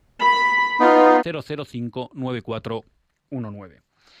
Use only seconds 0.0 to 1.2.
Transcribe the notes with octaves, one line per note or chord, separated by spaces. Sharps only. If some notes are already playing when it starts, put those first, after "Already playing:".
B5
B3 D#4 F4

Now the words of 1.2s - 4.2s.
005 9419.